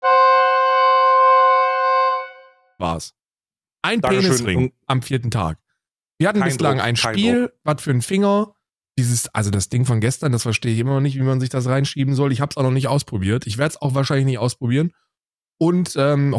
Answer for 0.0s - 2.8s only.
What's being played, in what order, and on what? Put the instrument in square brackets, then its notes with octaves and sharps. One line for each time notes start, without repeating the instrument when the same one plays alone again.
[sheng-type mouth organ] C5 F#5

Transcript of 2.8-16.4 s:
war's. Ein Dankeschön. Penisring am vierten Tag. Wir hatten Kein bislang Druck, ein Spiel, was für einen Finger. Dieses, also das Ding von gestern, das verstehe ich immer noch nicht, wie man sich das reinschieben soll. Ich habe es auch noch nicht ausprobiert. Ich werde es auch wahrscheinlich nicht ausprobieren. Und ähm,